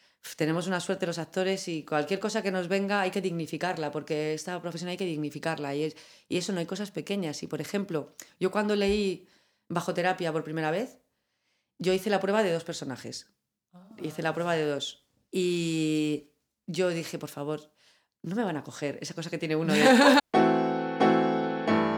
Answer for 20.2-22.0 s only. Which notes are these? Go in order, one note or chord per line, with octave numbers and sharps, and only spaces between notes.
E3 A3 C4 F#4
E3 A3 C4 F#4
G2 E3 A3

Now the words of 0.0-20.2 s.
tenemos una suerte los actores y cualquier cosa que nos venga hay que dignificarla, porque esta profesión hay que dignificarla. Y, y eso no hay cosas pequeñas. Y por ejemplo, yo cuando leí Bajo Terapia por primera vez, yo hice la prueba de dos personajes. Hice la prueba de dos. Y yo dije, por favor, no me van a coger, esa cosa que tiene uno de,